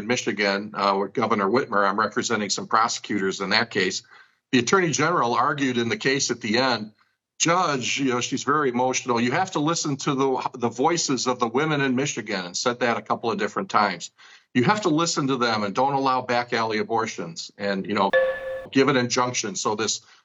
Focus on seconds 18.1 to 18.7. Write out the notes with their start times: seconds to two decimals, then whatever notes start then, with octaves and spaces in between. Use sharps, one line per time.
18.13 C5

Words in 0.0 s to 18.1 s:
in Michigan uh, with Governor Whitmer. I'm representing some prosecutors in that case. The attorney general argued in the case at the end, Judge, you know, she's very emotional. You have to listen to the the voices of the women in Michigan, and said that a couple of different times. You have to listen to them and don't allow back alley abortions, and you know,